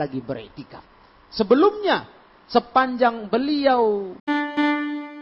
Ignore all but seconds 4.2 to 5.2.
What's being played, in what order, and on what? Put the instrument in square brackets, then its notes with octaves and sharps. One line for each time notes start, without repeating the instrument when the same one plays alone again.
[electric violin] D4
D4